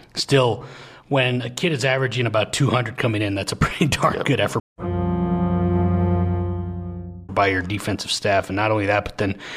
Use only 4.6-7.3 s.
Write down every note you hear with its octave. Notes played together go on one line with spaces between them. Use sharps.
C2 F#2 F3